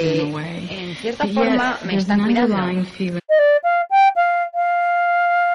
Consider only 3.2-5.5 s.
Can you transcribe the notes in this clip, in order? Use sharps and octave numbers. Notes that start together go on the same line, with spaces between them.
D#5
D5
F5
G5
F5
F5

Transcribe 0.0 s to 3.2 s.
en cierta forma me están cuidando.